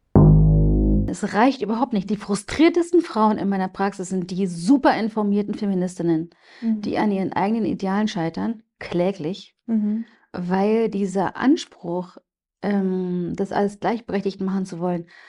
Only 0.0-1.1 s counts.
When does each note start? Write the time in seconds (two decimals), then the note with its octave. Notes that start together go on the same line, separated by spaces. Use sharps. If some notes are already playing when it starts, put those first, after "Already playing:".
0.16 G#1